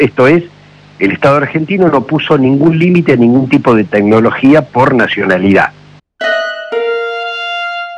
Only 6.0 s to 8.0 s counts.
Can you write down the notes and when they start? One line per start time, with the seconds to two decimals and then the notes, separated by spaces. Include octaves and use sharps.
6.21 D#5 E5 F#6
6.72 A#4 F5
7.25 F5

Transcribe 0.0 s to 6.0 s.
Esto es, el Estado argentino no puso ningún límite a ningún tipo de tecnología por nacionalidad.